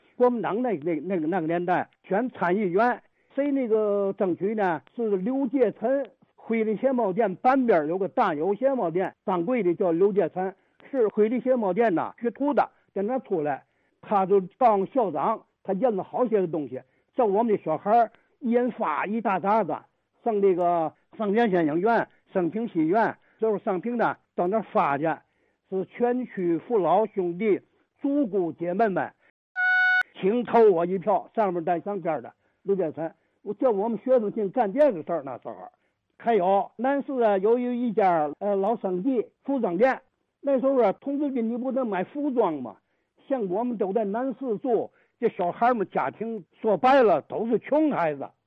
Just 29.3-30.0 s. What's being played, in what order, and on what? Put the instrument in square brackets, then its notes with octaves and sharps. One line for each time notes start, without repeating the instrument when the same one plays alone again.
[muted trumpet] F#5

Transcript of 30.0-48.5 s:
请投我一票，上面带相片的刘介臣，我叫我们学生净干这个事儿，那时候。还有南市啊，有有一家呃老生记服装店。那时候啊，童子军你不能买服装吗？像我们都在南市住，这小孩们家庭说白了都是穷孩子，